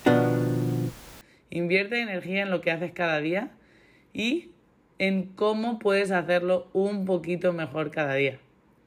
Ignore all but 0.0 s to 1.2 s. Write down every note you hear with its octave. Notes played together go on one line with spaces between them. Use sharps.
B2 D#3 F3 B3 D4 F#4